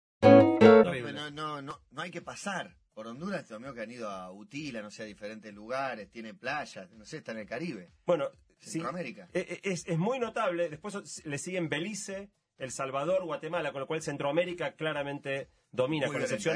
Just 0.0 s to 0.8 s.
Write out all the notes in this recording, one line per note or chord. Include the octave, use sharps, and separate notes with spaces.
A2 B3 C#4
D#4
A3 A4 A#4 C5 C#5 F5